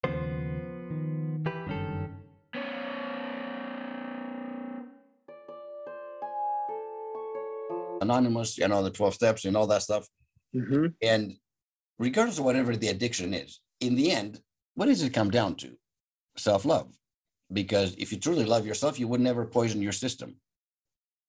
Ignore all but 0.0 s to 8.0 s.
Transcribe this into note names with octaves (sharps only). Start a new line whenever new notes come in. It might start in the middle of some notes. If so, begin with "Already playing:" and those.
D#2 C#3 F3 B3 C5
D#3
E3 G4 B4
F#1 G2 D#3 C#4 A4
B3 C#4
D5
D5
C5
G#5
A4
C#6
C#5
F3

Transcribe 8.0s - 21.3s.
Anonymous, you know, the twelve steps and all that stuff. hmm And regardless of whatever the addiction is, in the end, what does it come down to? Self-love. Because if you truly love yourself, you would never poison your system.